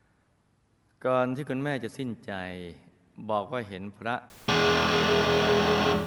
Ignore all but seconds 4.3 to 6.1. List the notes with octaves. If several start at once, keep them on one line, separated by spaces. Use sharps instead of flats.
E2 G#3